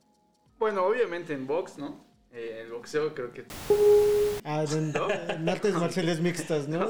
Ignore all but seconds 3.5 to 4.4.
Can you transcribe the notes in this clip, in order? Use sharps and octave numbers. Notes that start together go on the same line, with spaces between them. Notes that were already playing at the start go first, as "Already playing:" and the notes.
G#4